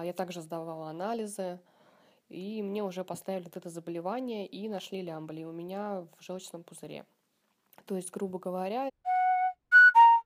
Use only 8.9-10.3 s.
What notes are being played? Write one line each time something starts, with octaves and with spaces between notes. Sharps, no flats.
F#5
F#6
A#5